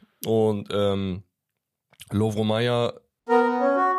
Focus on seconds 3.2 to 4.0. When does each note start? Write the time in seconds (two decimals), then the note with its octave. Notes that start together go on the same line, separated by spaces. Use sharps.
3.29 B3 A#4
3.44 B3
3.60 C#4
3.76 F#4